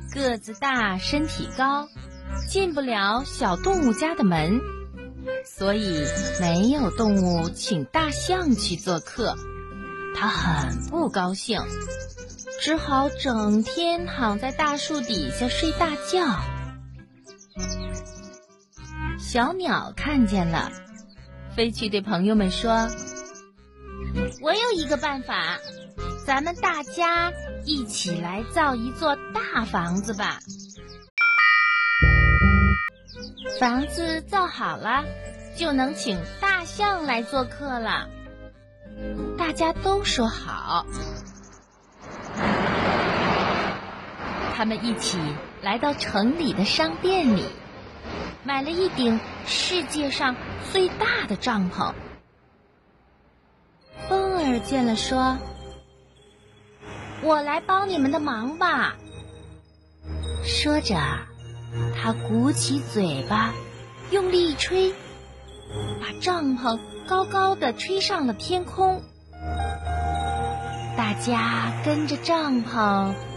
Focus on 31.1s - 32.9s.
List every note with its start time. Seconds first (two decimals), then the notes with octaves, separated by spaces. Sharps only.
31.18 F6 D7
31.38 D#6 A#6 B6
32.02 A#1 D#2
32.41 C#2 F#2 G3